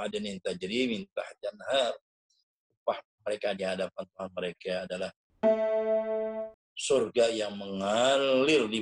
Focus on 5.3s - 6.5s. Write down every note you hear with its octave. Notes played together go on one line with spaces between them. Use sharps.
A3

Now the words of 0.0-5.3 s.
adnin tajri min tahtiha anhar upah mereka di hadapan Tuhan mereka adalah